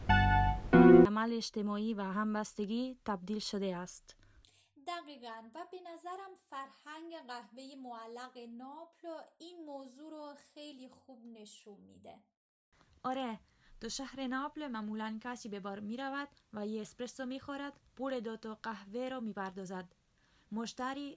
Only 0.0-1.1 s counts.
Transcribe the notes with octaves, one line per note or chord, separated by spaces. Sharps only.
G1 F#5 A5
F3 B3 C4 F4 F#4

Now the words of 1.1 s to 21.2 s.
عمل اجتماعی و همبستگی تبدیل شده است. دقیقا. و به نظرم فرهنگ قهوه معلق ناپلو این موضوع رو خیلی خوب نشون میده. آره. تو شهر ناپل معمولا کسی به بار می رود و یه اسپرسو می خورد پول دو تا قهوه رو می پردازد مشتری